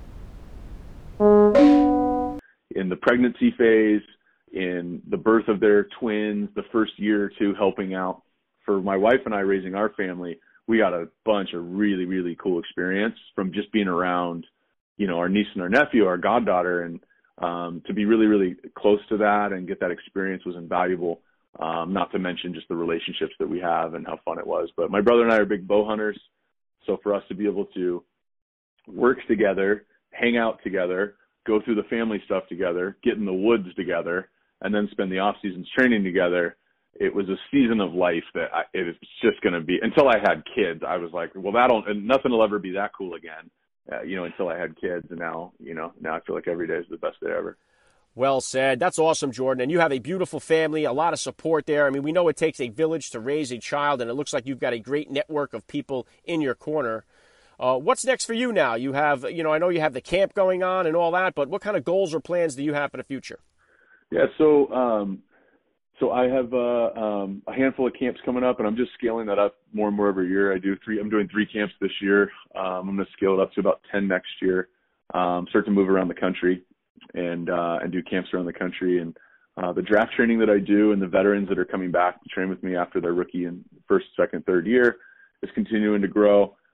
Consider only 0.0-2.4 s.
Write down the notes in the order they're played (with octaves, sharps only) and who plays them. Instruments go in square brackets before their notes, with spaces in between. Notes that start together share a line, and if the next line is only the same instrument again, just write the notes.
[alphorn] G#3
[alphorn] B3 [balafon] D4 C#5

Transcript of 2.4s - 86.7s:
in the pregnancy phase, in the birth of their twins, the first year or two helping out for my wife and I raising our family, we got a bunch of really, really cool experience from just being around, you know, our niece and our nephew, our goddaughter, and um, to be really, really close to that and get that experience was invaluable. Um, not to mention just the relationships that we have and how fun it was. But my brother and I are big bow hunters, so for us to be able to work together, hang out together, go through the family stuff together, get in the woods together, and then spend the off seasons training together it was a season of life that I, it was just going to be until I had kids. I was like, well, that'll and nothing will ever be that cool again, uh, you know, until I had kids. And now, you know, now I feel like every day is the best day ever. Well said. That's awesome, Jordan. And you have a beautiful family, a lot of support there. I mean, we know it takes a village to raise a child, and it looks like you've got a great network of people in your corner. Uh, what's next for you now? You have, you know, I know you have the camp going on and all that, but what kind of goals or plans do you have for the future? Yeah, so um, so I have uh, um, a handful of camps coming up, and I'm just scaling that up more and more every year. I do three. I'm doing three camps this year. Um, I'm going to scale it up to about ten next year. Um, start to move around the country and uh, and do camps around the country. And uh, the draft training that I do and the veterans that are coming back to train with me after their rookie and first, second, third year is continuing to grow.